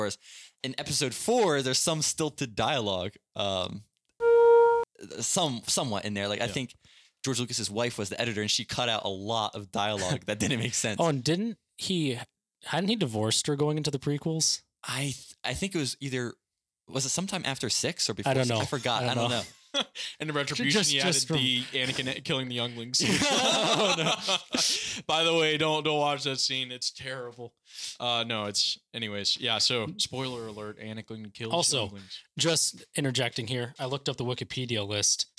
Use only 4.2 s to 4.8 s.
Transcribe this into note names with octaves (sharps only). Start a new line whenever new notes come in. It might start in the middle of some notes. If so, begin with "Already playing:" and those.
A#4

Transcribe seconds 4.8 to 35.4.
some somewhat in there. Like I think George Lucas's wife was the editor, and she cut out a lot of dialogue that didn't make sense. Oh, and didn't he? Hadn't he divorced her going into the prequels? I th- I think it was either was it sometime after six or before? I don't six? know. I forgot. I I don't don't, know. know. And the retribution Just- he added just from- the Anakin killing the younglings. oh, no. By the way, don't don't watch that scene. It's terrible. Uh, no, it's anyways. Yeah. So spoiler alert: Anakin kills Also- younglings. Just interjecting here, I looked up the Wikipedia list.